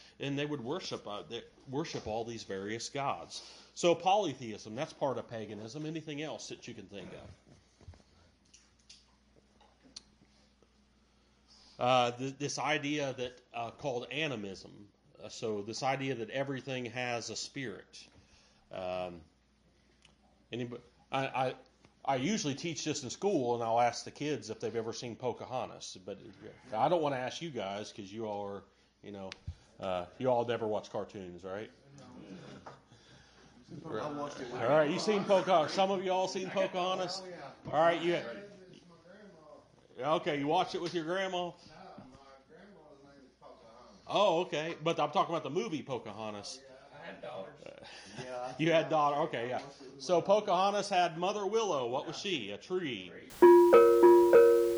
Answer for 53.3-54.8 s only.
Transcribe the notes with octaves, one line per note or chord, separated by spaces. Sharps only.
F4
A#4 C#5
F4
A#4 C#5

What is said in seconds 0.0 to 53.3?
and they would worship uh, they worship all these various gods. So polytheism, that's part of paganism. Anything else that you can think of? Uh, th- this idea that uh, called animism. Uh, so this idea that everything has a spirit. Um, anybody, I, I, I usually teach this in school, and I'll ask the kids if they've ever seen Pocahontas. But I don't want to ask you guys because you all are, you know, uh, you all never watch cartoons, right? I watched it. All right, you seen Pocahontas? Some of you all seen Pocahontas? All right, you. Okay, you watched it with your grandma. Oh, okay, but I'm talking about the movie Pocahontas. I had daughters. Yeah. You had daughter. Okay, yeah. So Pocahontas had Mother Willow. What was she? A tree,